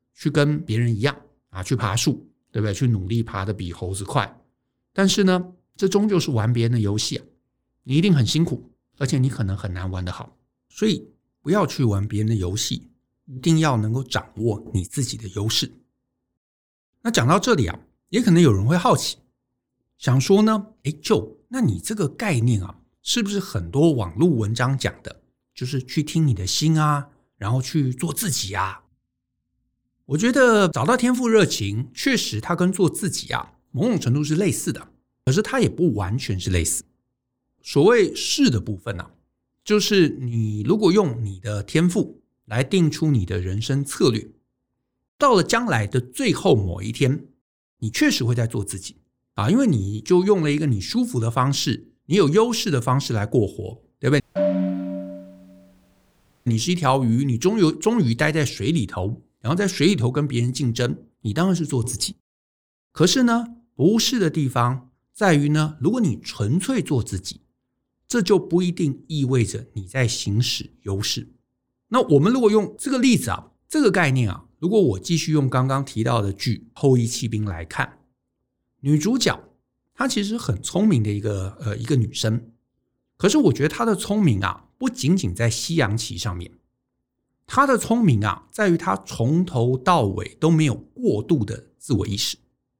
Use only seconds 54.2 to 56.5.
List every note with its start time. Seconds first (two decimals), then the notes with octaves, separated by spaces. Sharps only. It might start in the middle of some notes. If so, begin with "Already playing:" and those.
54.36 F#3 C#4 D5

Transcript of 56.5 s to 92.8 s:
你是一条鱼，你终于终于待在水里头，然后在水里头跟别人竞争，你当然是做自己。可是呢，不是的地方在于呢，如果你纯粹做自己，这就不一定意味着你在行使优势。那我们如果用这个例子啊，这个概念啊，如果我继续用刚刚提到的剧《后翼弃兵》来看，女主角她其实很聪明的一个呃一个女生，可是我觉得她的聪明啊，不仅仅在西洋棋上面，他的聪明啊，在于他从头到尾都没有过度的自我意识。